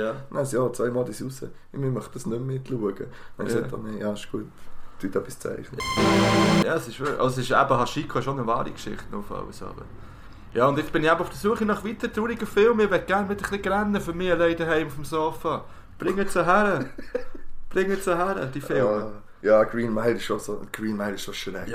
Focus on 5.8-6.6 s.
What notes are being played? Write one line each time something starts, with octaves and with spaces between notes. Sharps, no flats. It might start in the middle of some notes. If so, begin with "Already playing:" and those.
Already playing: C6
A2 E3 G3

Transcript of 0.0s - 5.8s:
Ja. Dann sie, ja, zweimal das raus. Ich möchte das nicht mitschauen. Dann habe Ja. gesagt, oh, nee, ja, ist gut. Du etwas zeichnen.